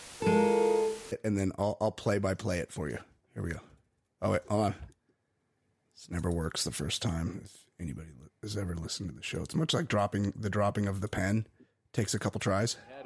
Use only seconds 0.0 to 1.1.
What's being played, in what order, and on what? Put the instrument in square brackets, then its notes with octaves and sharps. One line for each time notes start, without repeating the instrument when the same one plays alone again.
[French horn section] E3 F4 A#4 [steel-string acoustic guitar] G#3 A4